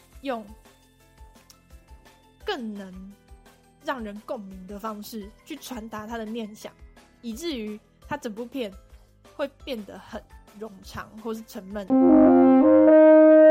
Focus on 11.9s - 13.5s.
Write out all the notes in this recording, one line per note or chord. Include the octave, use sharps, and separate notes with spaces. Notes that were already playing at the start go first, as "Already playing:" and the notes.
Already playing: C4
F4
D#4
F4
D#4 C5
D#5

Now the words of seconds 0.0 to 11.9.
用更能让人共鸣的方式去传达他的念想，以至于他整部片会变得很冗长或是沉闷。